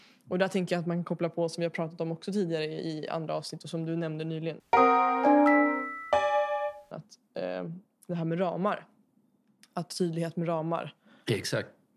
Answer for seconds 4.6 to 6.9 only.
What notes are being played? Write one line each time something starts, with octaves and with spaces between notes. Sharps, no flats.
C4 A#4 F#5 D#6
D4 D5 G#5
E6 B6
D5 G#5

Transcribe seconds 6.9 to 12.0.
Att, eh, det här med ramar. Att tydlighet med ramar. Exakt.